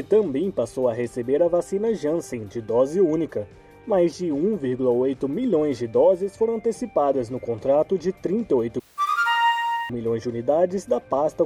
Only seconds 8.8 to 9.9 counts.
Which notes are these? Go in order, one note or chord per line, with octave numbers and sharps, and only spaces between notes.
D6
D#6
F6
A#5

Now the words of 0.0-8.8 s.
também passou a receber a vacina Janssen de dose única. Mais de 1,8 milhões de doses foram antecipadas no contrato de 38